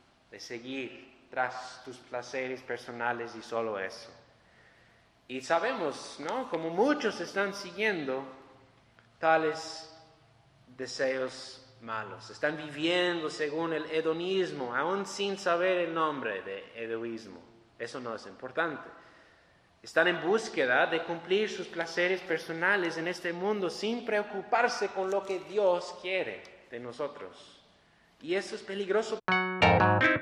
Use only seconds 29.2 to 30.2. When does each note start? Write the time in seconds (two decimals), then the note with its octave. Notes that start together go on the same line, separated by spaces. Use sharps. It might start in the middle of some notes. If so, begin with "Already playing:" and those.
29.28 F#3 F#5
29.62 F2 G#2 A4 A#4 A#5
29.80 G#2 F#3
30.01 C4 D#4 E4